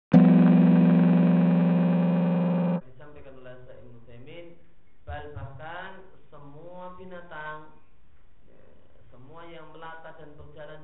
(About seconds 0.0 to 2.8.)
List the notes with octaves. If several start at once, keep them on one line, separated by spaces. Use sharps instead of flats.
F3 G3 B3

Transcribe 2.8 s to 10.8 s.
disampaikan oleh Sa'id Musaimin Bal bahkan semua binatang ya, Semua yang melata dan berjalan